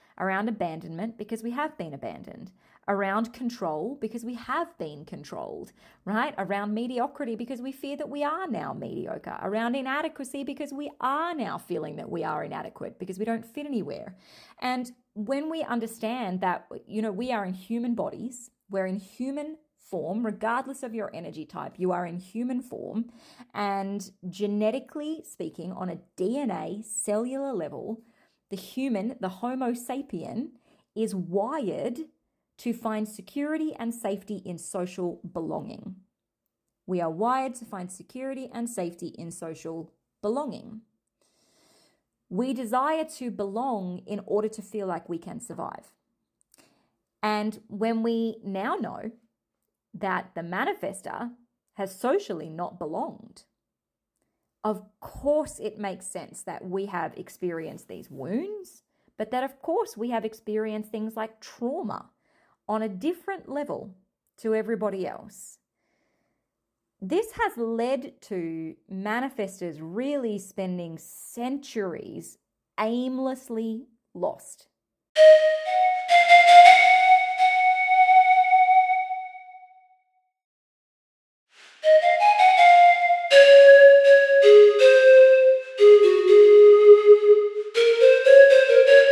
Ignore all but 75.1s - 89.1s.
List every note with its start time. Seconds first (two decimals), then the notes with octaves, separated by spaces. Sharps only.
75.16 D#5
75.66 F#5
76.09 F5
76.28 F5
76.47 F5
76.65 F#5
77.39 F#5
81.84 D#5
82.02 F5
82.20 G#5
82.38 F#5
82.57 F5
83.31 C#5
84.05 C#5
84.43 G#4
84.80 C5
85.79 G#4
86.03 F#4
86.27 G#4
87.75 A#4
88.00 C5
88.25 C#5
88.50 C5
88.68 A#4
88.86 C#5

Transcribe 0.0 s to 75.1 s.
around abandonment because we have been abandoned, around control because we have been controlled, right? Around mediocrity because we fear that we are now mediocre, around inadequacy because we are now feeling that we are inadequate because we don't fit anywhere. And when we understand that, you know, we are in human bodies, we're in human form, regardless of your energy type, you are in human form. And genetically speaking, on a DNA cellular level, the human, the Homo sapien, is wired to find security and safety in social belonging. We are wired to find security and safety in social belonging. We desire to belong in order to feel like we can survive. And when we now know that the manifester has socially not belonged, of course it makes sense that we have experienced these wounds, but that of course we have experienced things like trauma on a different level to everybody else. This has led to manifestors really spending centuries aimlessly lost